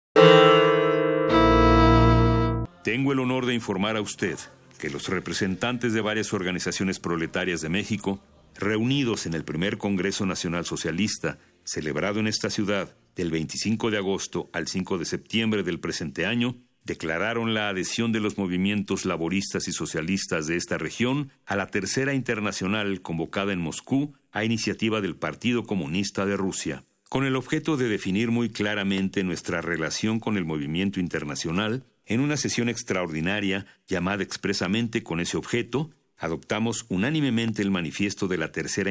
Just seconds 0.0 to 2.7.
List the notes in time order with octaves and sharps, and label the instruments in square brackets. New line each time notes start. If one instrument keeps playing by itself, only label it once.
[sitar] D#3 E3 [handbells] A4 A#4 C5
[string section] A#1 [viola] A#3 E4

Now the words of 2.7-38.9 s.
Tengo el honor de informar a usted que los representantes de varias organizaciones proletarias de México, reunidos en el primer Congreso Nacional Socialista, celebrado en esta ciudad del 25 de agosto al 5 de septiembre del presente año, declararon la adhesión de los movimientos laboristas y socialistas de esta región a la Tercera Internacional convocada en Moscú a iniciativa del Partido Comunista de Rusia. Con el objeto de definir muy claramente nuestra relación con el movimiento internacional, en una sesión extraordinaria llamada expresamente con ese objeto, adoptamos unánimemente el manifiesto de la Tercera